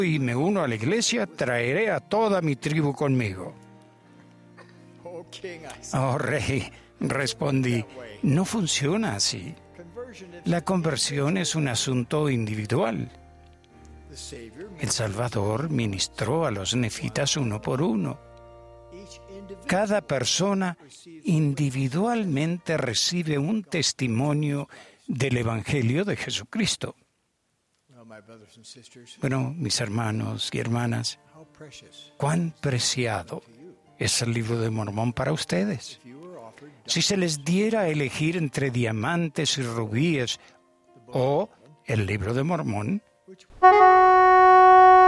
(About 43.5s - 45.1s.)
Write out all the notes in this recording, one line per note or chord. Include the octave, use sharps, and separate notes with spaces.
F#4
G#4
F#4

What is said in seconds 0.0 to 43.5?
y me uno a la iglesia, traeré a toda mi tribu conmigo. Oh rey, respondí, no funciona así. La conversión es un asunto individual. El Salvador ministró a los nefitas uno por uno. Cada persona individualmente recibe un testimonio del Evangelio de Jesucristo. Bueno, mis hermanos y hermanas, cuán preciado es el libro de Mormón para ustedes. Si se les diera a elegir entre diamantes y rubíes o el libro de Mormón,